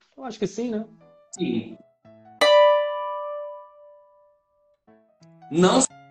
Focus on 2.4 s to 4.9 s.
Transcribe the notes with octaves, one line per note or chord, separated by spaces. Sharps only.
D5 B5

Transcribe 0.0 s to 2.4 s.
Eu acho que sim, né? Sim.